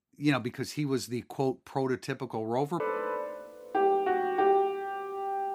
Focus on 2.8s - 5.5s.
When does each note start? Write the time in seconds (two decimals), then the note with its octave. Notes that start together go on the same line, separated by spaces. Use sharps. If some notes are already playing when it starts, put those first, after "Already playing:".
Already playing: A4 B4 C5 D5
3.75 G4
4.06 F#4
4.38 G4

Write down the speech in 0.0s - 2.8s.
you know because he was the quote prototypical rover.